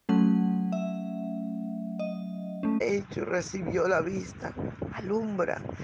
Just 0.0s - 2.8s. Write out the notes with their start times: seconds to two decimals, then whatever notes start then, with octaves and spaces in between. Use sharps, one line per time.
0.09 F#3 A3 C#4 F#5
0.72 E5
1.99 D#5
2.63 A3 C#4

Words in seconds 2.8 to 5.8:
hecho recibió la vista. Alumbra,